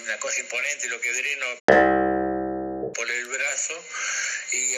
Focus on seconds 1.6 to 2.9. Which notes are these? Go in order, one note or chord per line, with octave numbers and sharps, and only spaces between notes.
C2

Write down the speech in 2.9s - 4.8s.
por el brazo. Y